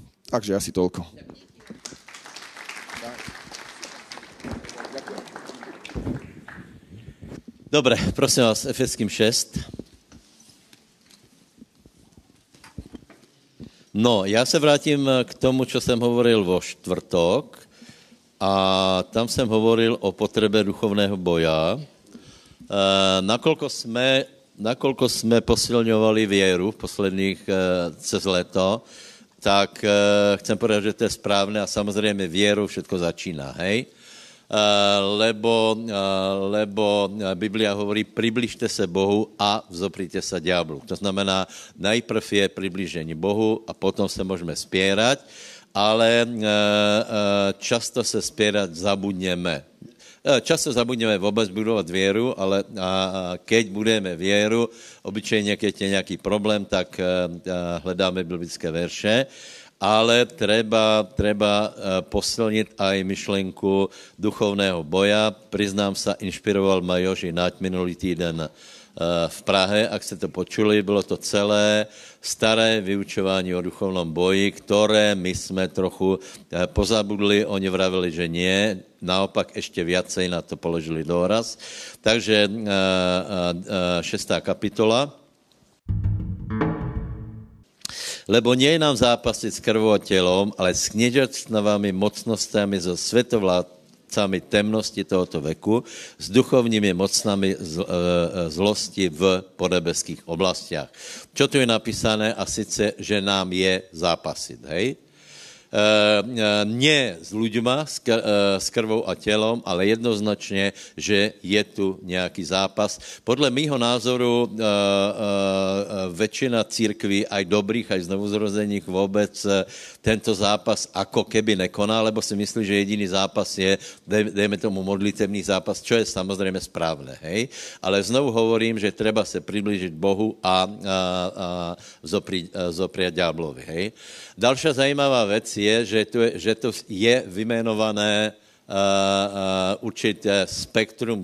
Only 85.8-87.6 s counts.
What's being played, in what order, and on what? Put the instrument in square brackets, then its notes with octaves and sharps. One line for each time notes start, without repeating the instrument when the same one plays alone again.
[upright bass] G#2
G#2
F#2
B2
A2
C#3
D3
B2
A2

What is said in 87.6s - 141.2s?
Lebo nie je nám zápasit s krvou a tělom, ale s kněžectvami, mocnostmi zo svetovlád, mocami temnosti tohoto veku, s duchovními mocnami z, e, zlosti v podebeských oblastiach. Čo tu je napísané? A sice, že nám je zápasit, hej? Eh, eh, nie s eh, s krvou a tělom, ale jednoznačně, že je tu nějaký zápas. Podle mýho názoru většina církví, aj dobrých, aj znovuzrozených vůbec tento zápas ako keby nekoná, lebo si myslí, že jediný zápas je, dejme tomu modlitevný zápas, čo je samozřejmě správné, hej? Ale znovu hovorím, že treba se přiblížit Bohu a, a, a zopri, ďáblovi, hej? Další zajímavá věc je, že to je, že to je vyjmenované uh, uh, určité spektrum